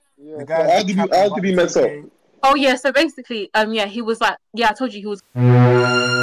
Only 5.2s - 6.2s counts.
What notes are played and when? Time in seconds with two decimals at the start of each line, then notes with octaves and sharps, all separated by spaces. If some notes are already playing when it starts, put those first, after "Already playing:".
5.34 B2
5.71 F6